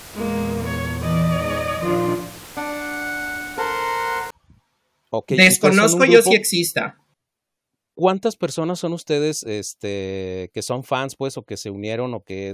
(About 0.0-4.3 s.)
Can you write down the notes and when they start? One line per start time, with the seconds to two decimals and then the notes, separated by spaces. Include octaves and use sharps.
0.13 E2 A#2 G#3 A#3
0.67 C#5
1.02 E3 D5 D#5
1.40 G#2
1.79 A#2 D#3 F3 D4 F4
2.57 D4 F#5
3.58 A4 A#4 C5 F#5